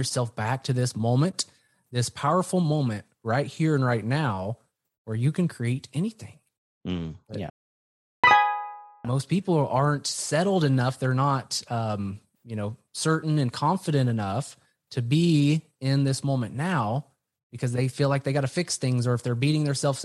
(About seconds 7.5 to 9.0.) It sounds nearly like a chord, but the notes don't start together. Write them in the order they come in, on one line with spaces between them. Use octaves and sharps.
B5 D#6 G#5